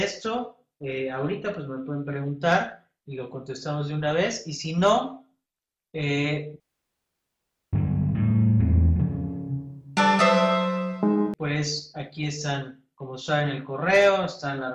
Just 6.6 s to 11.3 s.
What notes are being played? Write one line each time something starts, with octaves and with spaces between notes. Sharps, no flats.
G2 D3 F#3 G3
A2 G3
E2 E3 G#3 C4
C#3 F3
G3 D4 A4 D5
F#3 C5 E5 D#6
G#3 D#4